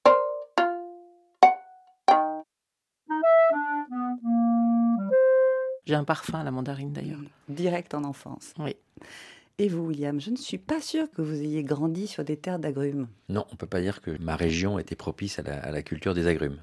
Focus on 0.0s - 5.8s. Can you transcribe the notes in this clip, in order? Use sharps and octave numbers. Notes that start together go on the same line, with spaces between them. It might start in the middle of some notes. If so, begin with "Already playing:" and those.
A#4 C5 D5
F4
F#5
D#3 G5
D#4
E5
D4
B3
A#3
G3
C5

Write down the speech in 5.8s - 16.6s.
J'ai un parfum à la mandarine d'ailleurs. Direct en enfance. Oui. Et vous, William, je ne suis pas sûre que vous ayez grandi sur des terres d'agrumes. Non, on peut pas dire que ma région était propice à la, culture des agrumes.